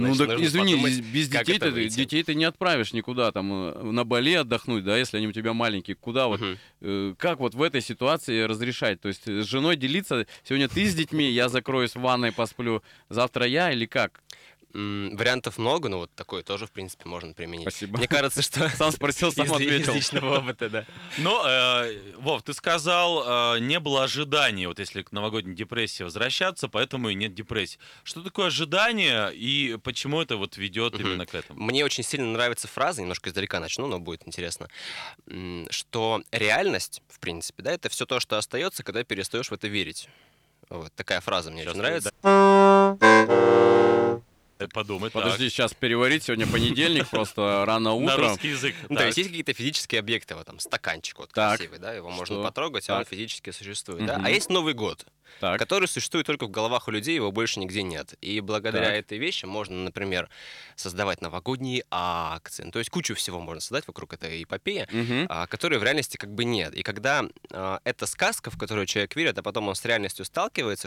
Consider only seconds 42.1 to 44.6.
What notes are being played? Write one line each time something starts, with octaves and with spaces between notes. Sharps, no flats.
G3
A2 C5
G2 A#2